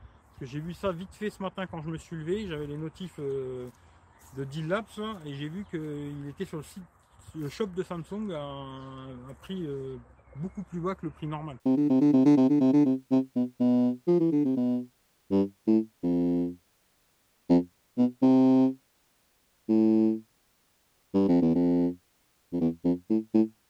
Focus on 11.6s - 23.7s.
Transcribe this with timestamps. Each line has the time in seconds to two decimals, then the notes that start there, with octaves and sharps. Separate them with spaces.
11.65 C3
11.77 D3
11.90 C3
12.01 D3
12.13 C3
12.26 D3
12.37 C3
12.50 D3
12.60 C3
12.73 D3
12.86 C3
13.11 C3
13.36 B2
13.60 B2
14.08 F3
14.20 E3
14.32 D3
14.45 C3
14.57 B2
15.31 G2
15.67 A2
16.03 F2
17.50 F2
17.97 B2
18.22 C3
19.69 A2
21.14 G2
21.28 F2
21.42 E2
21.55 F2
22.53 F2
22.61 E2
22.84 F2
23.10 A2
23.34 A2